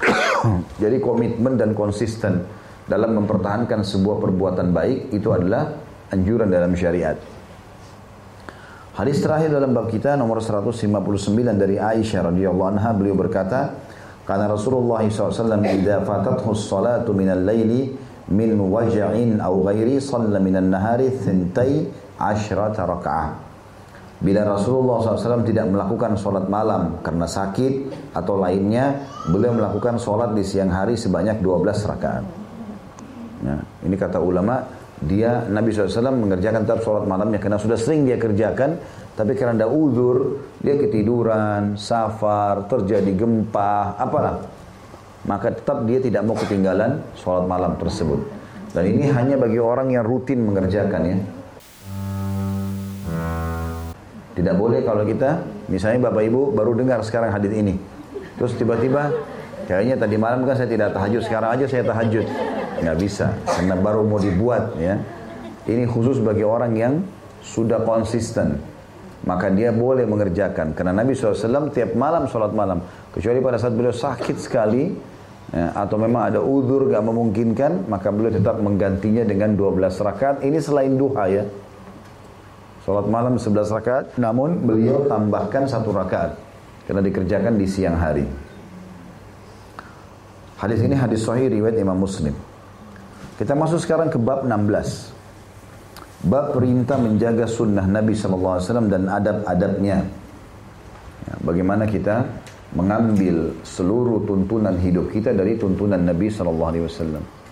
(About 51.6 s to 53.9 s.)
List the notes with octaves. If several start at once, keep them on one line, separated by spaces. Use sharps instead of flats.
G2
E2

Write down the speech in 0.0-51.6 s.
Jadi komitmen dan konsisten dalam mempertahankan sebuah perbuatan baik itu adalah anjuran dalam syariat. Hadis terakhir dalam bab kita nomor 159 dari Aisyah radhiyallahu anha beliau berkata, karena Rasulullah SAW idza fatathu salatu min al-laili min waja'in aw ghairi shalla min an-nahari thintai asyrata raka'ah. Bila Rasulullah SAW tidak melakukan sholat malam karena sakit atau lainnya, beliau melakukan sholat di siang hari sebanyak 12 rakaat. Nah, ini kata ulama, dia Nabi SAW mengerjakan tetap sholat malamnya karena sudah sering dia kerjakan tapi karena ada uzur dia ketiduran safar terjadi gempa apalah. Maka tetap dia tidak mau ketinggalan sholat malam tersebut. Dan ini hanya bagi orang yang rutin mengerjakan ya.